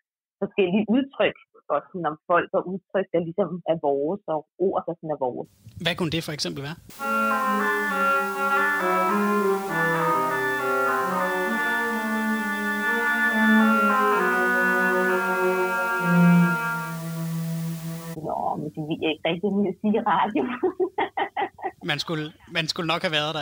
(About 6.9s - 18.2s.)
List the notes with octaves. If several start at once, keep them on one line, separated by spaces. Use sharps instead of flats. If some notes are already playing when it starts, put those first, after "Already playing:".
A3 C#4
C4
G#3
D4
G3 C#4
C#4
C#4
D4
F#3 E4
G#3 F4
G3
E3 D4
E4
D#4
C3
D4
C3 C#4
B3
C4
F#3
D#4
D4
A#3 D4
A3
G#3
A#3
A3 D4
C#4
G#3
C4
A#3
F#3 B3
A#3
F3
E3
E3